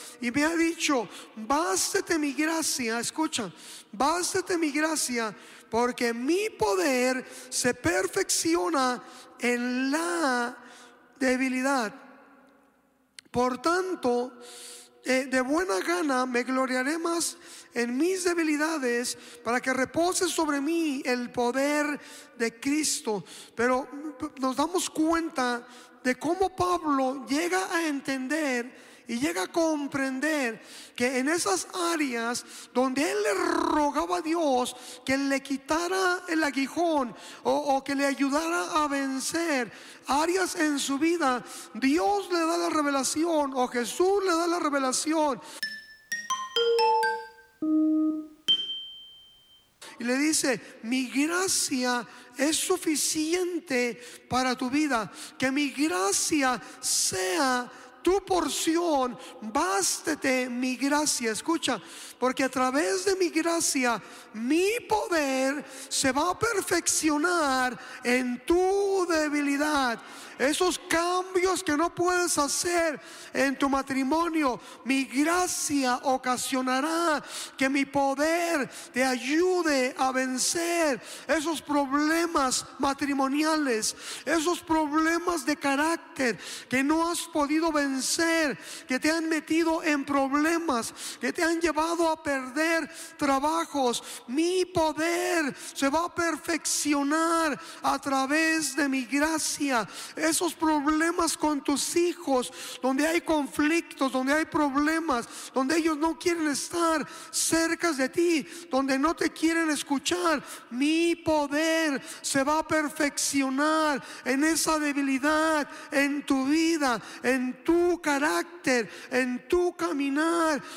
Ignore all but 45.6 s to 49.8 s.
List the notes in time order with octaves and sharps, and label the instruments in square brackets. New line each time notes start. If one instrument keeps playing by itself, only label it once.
[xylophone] A6
A#6
C6
A#4
A5
G6
[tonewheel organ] D#4
[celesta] G7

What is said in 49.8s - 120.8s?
y le dice, mi gracia es suficiente para tu vida, que mi gracia sea tu porción, bástete mi gracia. Escucha, porque a través de mi gracia, mi poder se va a perfeccionar en tu debilidad. Esos cambios que no puedes hacer en tu matrimonio, mi gracia ocasionará que mi poder te ayude a vencer esos problemas matrimoniales, esos problemas de carácter que no has podido vencer, que te han metido en problemas, que te han llevado a perder trabajos. Mi poder se va a perfeccionar a través de mi gracia. Esos problemas con tus hijos, donde hay conflictos, donde hay problemas, donde ellos no quieren estar cerca de ti, donde no te quieren escuchar, mi poder se va a perfeccionar en esa debilidad, en tu vida, en tu carácter, en tu caminar.